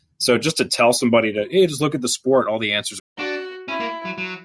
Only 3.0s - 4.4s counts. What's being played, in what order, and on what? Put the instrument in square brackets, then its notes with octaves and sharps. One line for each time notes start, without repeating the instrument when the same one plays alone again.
[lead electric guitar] D4 [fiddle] F#4
[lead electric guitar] C#4 [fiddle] E4
[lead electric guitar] A#3
F#3
F#3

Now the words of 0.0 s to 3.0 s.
So just to tell somebody to hey, just look at the sport, all the answers